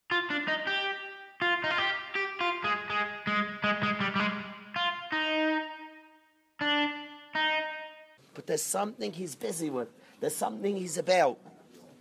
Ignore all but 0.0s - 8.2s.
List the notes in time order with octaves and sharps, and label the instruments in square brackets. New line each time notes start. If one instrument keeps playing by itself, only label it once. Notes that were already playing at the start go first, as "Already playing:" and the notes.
[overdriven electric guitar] F4
D4
D#4
G4
F4
D#4
F4
G4
G4
F4
G#3
G#3
G#3
G#3
G#3
G3
G3
G#3
F4
D#4
D4
D#4